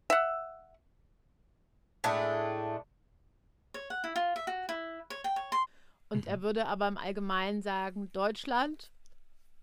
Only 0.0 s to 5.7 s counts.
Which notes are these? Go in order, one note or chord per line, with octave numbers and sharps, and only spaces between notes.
E5 F#5
A2 G#3 A3 D4
C#5
F#5
E4
F4
E5
F#4
E4
C#5
G5
C#5
C6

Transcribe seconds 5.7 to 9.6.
Und er würde aber im Allgemeinen sagen, Deutschland,